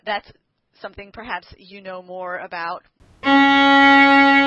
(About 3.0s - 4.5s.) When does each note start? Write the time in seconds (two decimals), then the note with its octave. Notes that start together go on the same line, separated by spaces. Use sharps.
3.24 C#4